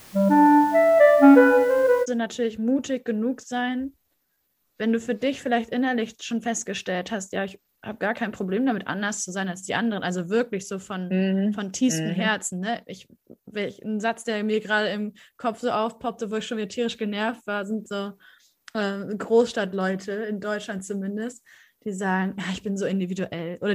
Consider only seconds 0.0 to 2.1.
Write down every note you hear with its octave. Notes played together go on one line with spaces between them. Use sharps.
G3
D4
E5
D5
C#4
B4
C5
B4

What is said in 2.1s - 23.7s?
du natürlich mutig genug sein, wenn du für dich vielleicht innerlich schon festgestellt hast, ja, ich habe gar kein Problem damit, anders zu sein als die anderen. Also wirklich so von, mhm. von tiefstem mhm. Herzen. Ne? Ich, ich, ein Satz, der mir gerade im Kopf so aufpoppte, wo ich schon wieder tierisch genervt war, sind so äh, Großstadtleute, in Deutschland zumindest, die sagen, ja, ich bin so individuell. Oder